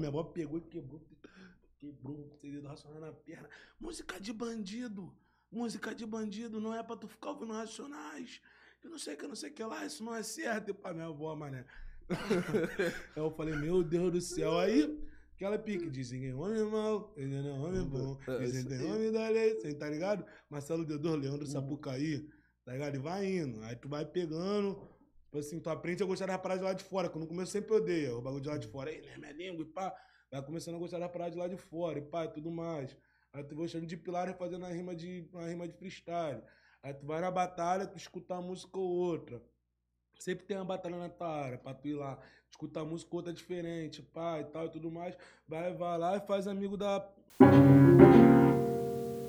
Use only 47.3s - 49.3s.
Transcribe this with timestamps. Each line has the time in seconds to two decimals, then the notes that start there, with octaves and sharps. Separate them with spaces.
47.40 G2 C3 G3 C#4
47.55 C#3
47.69 C#3
47.85 F3
47.99 C#2 C#3 F3 G3 C4
48.14 A#3